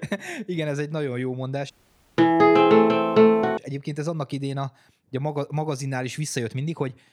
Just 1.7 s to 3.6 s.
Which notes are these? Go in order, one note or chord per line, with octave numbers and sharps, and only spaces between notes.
E3
G#4
C4
A3
C4
A3
F#4